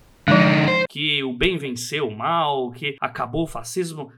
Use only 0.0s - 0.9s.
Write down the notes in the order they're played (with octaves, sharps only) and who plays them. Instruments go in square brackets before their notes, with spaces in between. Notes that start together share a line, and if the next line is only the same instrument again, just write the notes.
[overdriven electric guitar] D3 D#4 [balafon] F3 G#3
[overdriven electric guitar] C5